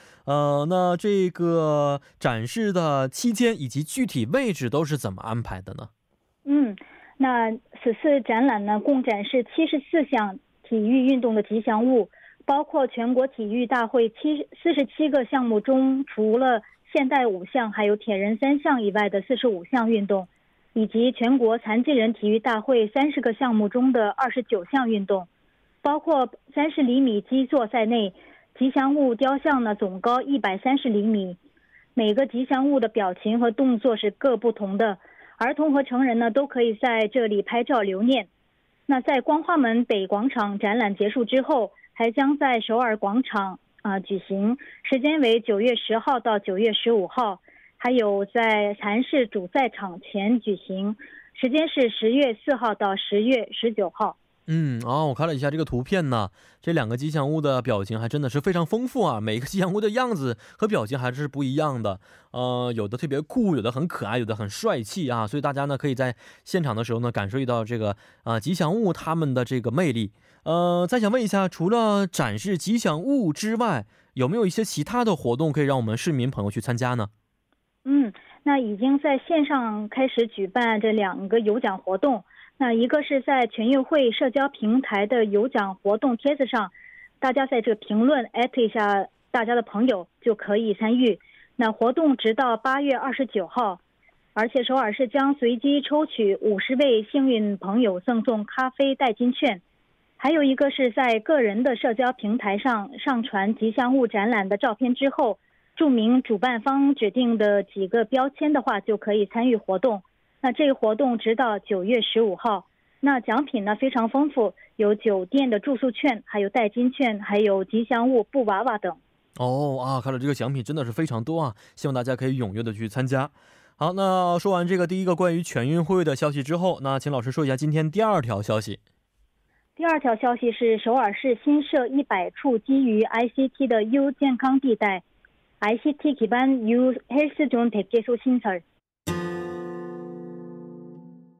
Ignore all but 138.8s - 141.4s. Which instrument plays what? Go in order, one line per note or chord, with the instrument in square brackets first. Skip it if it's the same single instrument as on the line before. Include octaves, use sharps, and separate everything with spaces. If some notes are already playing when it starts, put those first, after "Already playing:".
[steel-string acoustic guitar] D3 F3 B3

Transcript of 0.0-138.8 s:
呃，那这个展示的期间以及具体位置都是怎么安排的呢？嗯，那此次展览呢，共展示七十四项体育运动的吉祥物，包括全国体育大会七四十七个项目中，除了现代五项还有铁人三项以外的四十五项运动。以及全国残疾人体育大会三十个项目中的二十九项运动，包括三十厘米基座在内，吉祥物雕像呢总高一百三十厘米，每个吉祥物的表情和动作是各不同的，儿童和成人呢都可以在这里拍照留念。那在光化门北广场展览结束之后，还将在首尔广场啊举行，时间为九月十号到九月十五号。还有在蚕市主赛场前举行，时间是十月四号到十月十九号。嗯，啊，我看了一下这个图片呢，这两个吉祥物的表情还真的是非常丰富啊，每一个吉祥物的样子和表情还是不一样的。呃，有的特别酷，有的很可爱，有的很帅气啊，所以大家呢可以在现场的时候呢感受到这个啊吉祥物它们的这个魅力。呃，再想问一下，除了展示吉祥物之外，有没有一些其他的活动可以让我们市民朋友去参加呢？嗯，那已经在线上开始举办这两个有奖活动。那一个是在全运会社交平台的有奖活动帖子上，大家在这个评论艾特一下大家的朋友就可以参与。那活动直到八月二十九号，而且首尔市将随机抽取五十位幸运朋友赠送咖啡代金券。还有一个是在个人的社交平台上上传吉祥物展览的照片之后。注明主办方指定的几个标签的话，就可以参与活动。那这个活动直到九月十五号。那奖品呢非常丰富，有酒店的住宿券，还有代金券，还有吉祥物布娃娃等。哦啊，看来这个奖品真的是非常多啊！希望大家可以踊跃的去参加。好，那说完这个第一个关于全运会的消息之后，那请老师说一下今天第二条消息。第二条消息是首尔市新设一百处基于 ICT 的优健康地带。 ICT 기반 U 헬스 존 100개소 신설.